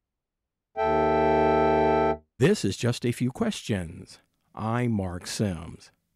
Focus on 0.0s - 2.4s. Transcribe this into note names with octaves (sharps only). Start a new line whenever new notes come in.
D#2 A4 E5 G5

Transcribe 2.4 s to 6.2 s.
This is just a few questions. I'm Mark Sims.